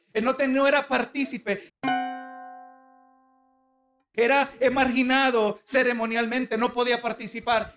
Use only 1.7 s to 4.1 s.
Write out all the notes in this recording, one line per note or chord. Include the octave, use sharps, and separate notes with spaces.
C4 F#5